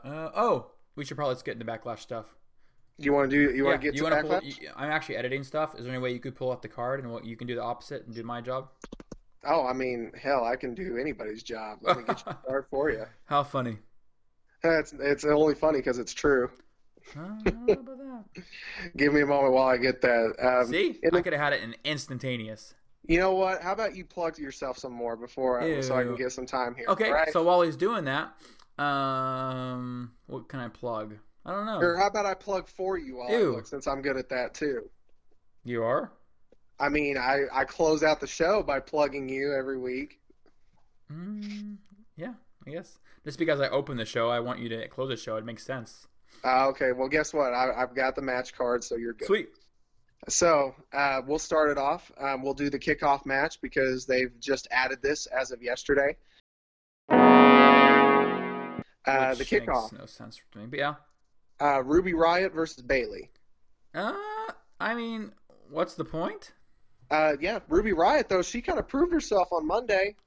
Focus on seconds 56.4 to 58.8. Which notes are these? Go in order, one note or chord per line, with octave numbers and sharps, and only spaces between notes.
F#1 C#3 B3 D#4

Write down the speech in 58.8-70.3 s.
Uh, the kickoff: makes no sense to me. But yeah. uh, Ruby Riott versus Bayley. Uh, I mean, what's the point? Uh, yeah, Ruby Riott though she kind of proved herself on Monday.